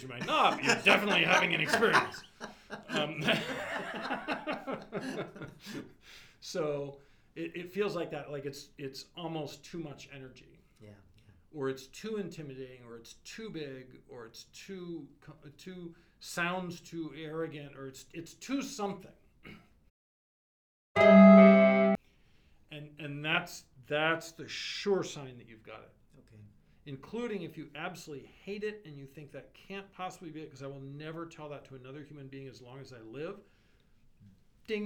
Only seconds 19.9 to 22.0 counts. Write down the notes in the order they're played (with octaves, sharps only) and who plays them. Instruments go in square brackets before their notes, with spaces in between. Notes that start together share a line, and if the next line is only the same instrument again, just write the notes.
[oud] G3 D#5 [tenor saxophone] G#4 [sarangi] E5
[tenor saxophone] C3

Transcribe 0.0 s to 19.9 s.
you might not. But you're definitely having an experience. Um, so it, it feels like that, like it's it's almost too much energy, yeah. yeah. Or it's too intimidating, or it's too big, or it's too too sounds too arrogant, or it's it's too something.